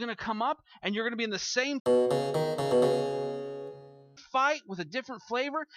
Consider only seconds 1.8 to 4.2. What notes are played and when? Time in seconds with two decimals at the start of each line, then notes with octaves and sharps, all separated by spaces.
1.86 B2
2.11 C#3
2.34 D#3
2.59 C#3
2.71 B2
2.82 C#3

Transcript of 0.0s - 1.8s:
going to come up, and you're going to be in the same